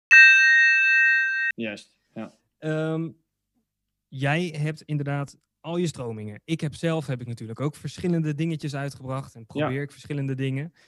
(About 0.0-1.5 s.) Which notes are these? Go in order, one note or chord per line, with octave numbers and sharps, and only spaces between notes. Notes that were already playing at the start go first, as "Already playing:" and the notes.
G6 A#6 E7